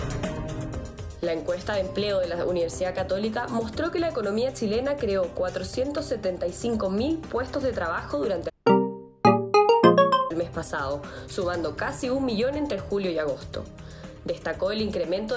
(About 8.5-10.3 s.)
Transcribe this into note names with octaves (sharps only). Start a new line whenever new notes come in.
C3 G3 A#4
A#2 G3 G#4
G#4
A#4
A#2 F3 G#3 C5
C#5
C5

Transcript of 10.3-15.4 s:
el mes pasado, sumando casi un millón entre julio y agosto. Destacó el incremento